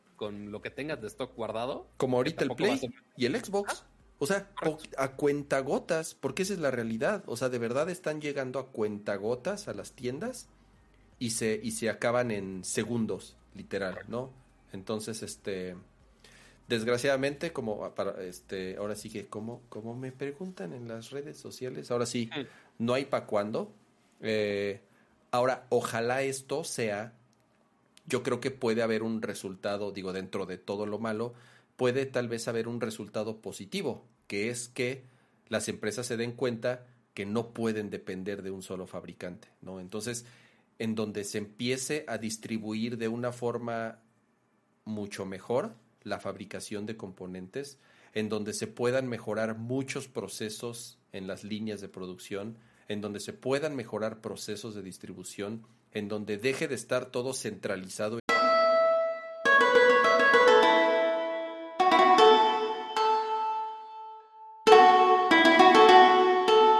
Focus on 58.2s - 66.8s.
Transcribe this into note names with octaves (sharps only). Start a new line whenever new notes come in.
E5
C#5
B4
B4
C#5
E5
C#5
B4
A4
E4
F#4
E4
F#4
A4
A4
A4
F#4
E4
E4
F#4
A4
F#4
A4